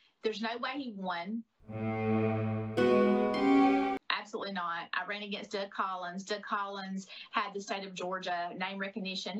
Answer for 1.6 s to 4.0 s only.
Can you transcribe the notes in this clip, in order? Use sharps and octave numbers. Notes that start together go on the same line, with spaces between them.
A2
G#3 B3 F#4
C#4 G4 C6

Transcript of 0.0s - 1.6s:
There's no way he won.